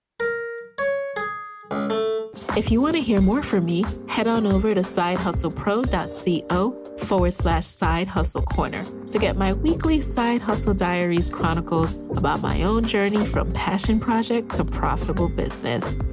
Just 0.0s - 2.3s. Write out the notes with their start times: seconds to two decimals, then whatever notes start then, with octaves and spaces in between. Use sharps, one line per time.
0.20 A#4
0.78 C#5
1.16 G#4
1.71 C#2
1.90 A3